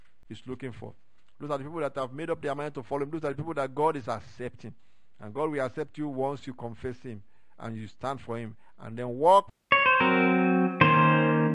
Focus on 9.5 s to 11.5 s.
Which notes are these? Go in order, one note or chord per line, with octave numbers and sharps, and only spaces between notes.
C#5
C5
F#3 C4 A#4
D#3 A#3 C#4 C5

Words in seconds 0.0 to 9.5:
is looking for. Those are the people that have made up their mind to follow Him. Those are the people that God is accepting. And God will accept you once you confess Him and you stand for Him. And then walk